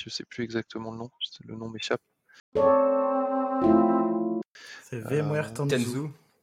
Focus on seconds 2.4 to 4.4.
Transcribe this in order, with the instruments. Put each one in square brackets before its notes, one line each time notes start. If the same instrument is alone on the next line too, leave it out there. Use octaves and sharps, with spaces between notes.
[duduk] C4 [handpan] A4 C#5 D5
[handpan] A3 E4 F4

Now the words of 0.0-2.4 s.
Je sais plus exactement le nom, le nom m'échappe.